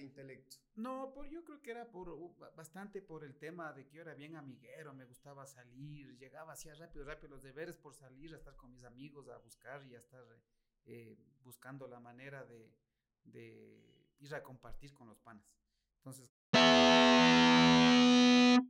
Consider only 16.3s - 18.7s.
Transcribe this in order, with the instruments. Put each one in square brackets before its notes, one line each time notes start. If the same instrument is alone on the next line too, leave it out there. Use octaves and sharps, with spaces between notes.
[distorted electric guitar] B3 E5